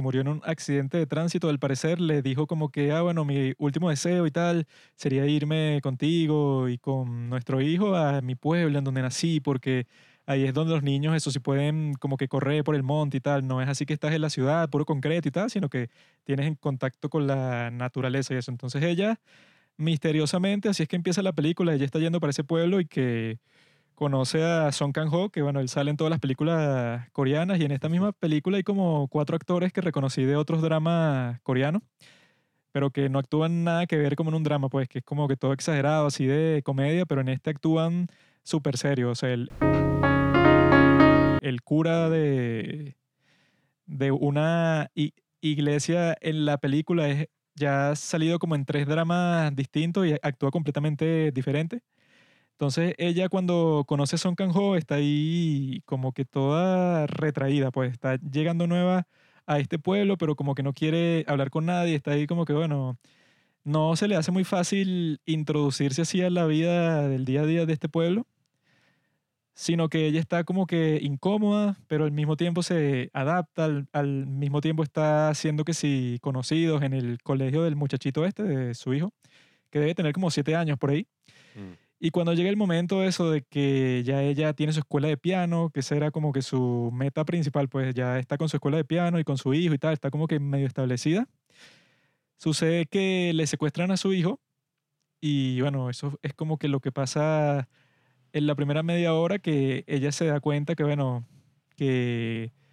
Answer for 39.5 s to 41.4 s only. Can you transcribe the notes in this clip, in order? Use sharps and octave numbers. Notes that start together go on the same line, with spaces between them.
F2 C#3 F3 D#4
C#4
F4
F2 C#3 F3 D#4
C#4
D#4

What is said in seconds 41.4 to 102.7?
el, cura de, de una iglesia en la película es, ya ha salido como en tres dramas distintos y actúa completamente diferente. Entonces ella cuando conoce a Son Kang-ho está ahí como que toda retraída, pues está llegando nueva a este pueblo, pero como que no quiere hablar con nadie, está ahí como que bueno, no se le hace muy fácil introducirse así a la vida del día a día de este pueblo sino que ella está como que incómoda, pero al mismo tiempo se adapta, al, mismo tiempo está haciendo que si conocidos en el colegio del muchachito este, de su hijo, que debe tener como siete años por ahí. Mm. Y cuando llega el momento eso de que ya ella tiene su escuela de piano, que esa era como que su meta principal, pues ya está con su escuela de piano y con su hijo y tal, está como que medio establecida, sucede que le secuestran a su hijo y bueno, eso es como que lo que pasa en la primera media hora que ella se da cuenta que, bueno, que